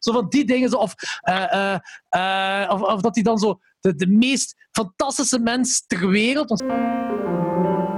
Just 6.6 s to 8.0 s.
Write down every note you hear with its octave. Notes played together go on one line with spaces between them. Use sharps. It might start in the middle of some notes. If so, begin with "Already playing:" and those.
Already playing: C4
A#3
G#3
G3
F3
E3
F3
F#3
G3
G3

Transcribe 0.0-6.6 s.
Zo van die dingen. Zo, of, eh, eh, eh, of, of dat hij dan zo de, de meest fantastische mens ter wereld, want